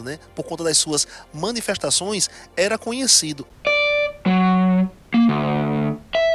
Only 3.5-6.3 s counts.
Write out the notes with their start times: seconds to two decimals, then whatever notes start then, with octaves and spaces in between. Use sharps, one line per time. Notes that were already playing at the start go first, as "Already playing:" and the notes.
3.67 D5
4.26 F#3
5.14 A#3
5.29 D2
6.15 E5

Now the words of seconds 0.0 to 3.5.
né? Por conta das suas manifestações, era conhecido.